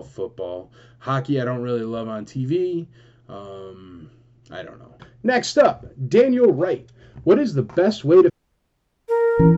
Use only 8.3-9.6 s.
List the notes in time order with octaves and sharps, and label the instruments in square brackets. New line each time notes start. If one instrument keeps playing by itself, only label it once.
[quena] A#4
[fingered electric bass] E3 C#4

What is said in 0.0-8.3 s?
football. Hockey, I don't really love on TV. Um, I don't know. Next up, Daniel Wright. What is the best way to